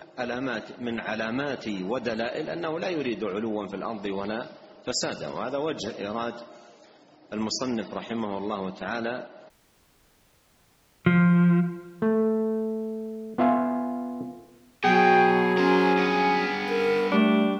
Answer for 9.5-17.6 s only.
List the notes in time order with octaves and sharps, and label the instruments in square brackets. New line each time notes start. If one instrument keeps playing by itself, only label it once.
[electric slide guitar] F3
[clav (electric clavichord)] A3
B3 F4 E5 F5 G#5
[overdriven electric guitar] B2 [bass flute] F#3 [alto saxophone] G#4 [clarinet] G5
[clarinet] C#4 [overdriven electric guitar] A#4 C5
[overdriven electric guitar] G2 B3
[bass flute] A#4
[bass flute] G3 [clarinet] A3 [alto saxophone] D4